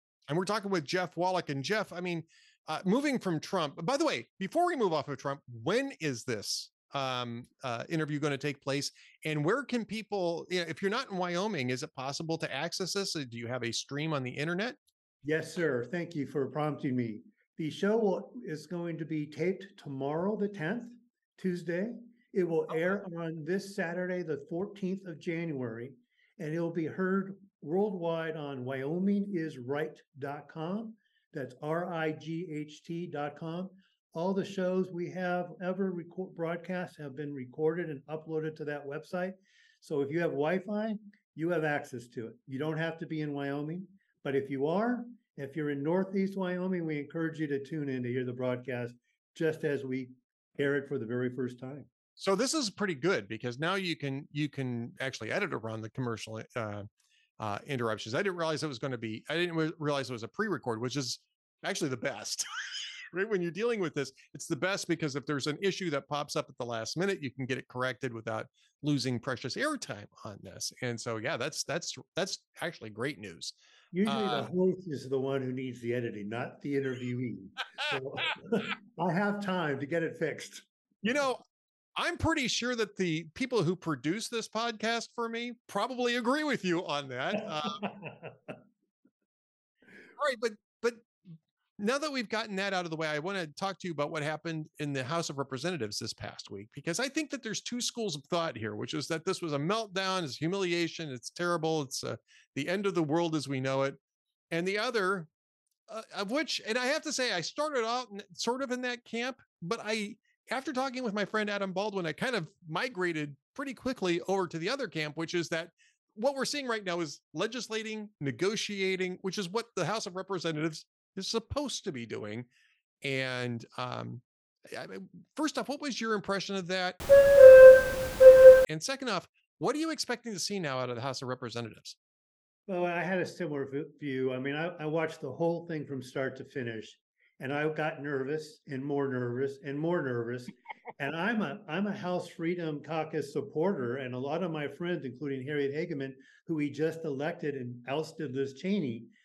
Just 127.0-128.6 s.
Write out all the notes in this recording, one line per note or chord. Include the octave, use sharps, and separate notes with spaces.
C#5
C5
C5
C5